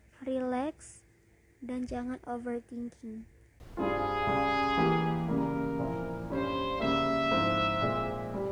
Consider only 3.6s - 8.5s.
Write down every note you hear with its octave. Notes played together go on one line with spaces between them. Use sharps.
G2 G3 C4 F4 G#4
C#2 C#3 G3
E3 A#3 E4 G4
C#3 G3 A#3 A#4
A#2 F3 C4 E4
G2 G3 C#4 C5
C#3 G3 A#3 E5
G#2 F3 C4 E4
A#2 G#3 C4
G3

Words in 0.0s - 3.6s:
relax, dan jangan overthinking